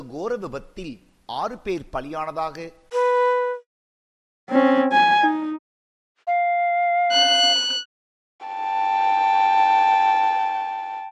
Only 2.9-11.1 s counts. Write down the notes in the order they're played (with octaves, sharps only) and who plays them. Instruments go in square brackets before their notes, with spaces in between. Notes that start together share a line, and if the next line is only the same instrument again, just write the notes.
[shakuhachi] B4
[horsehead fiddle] C4 C#4
G#5
D#4
[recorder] F5
[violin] F#6
[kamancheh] G5 A5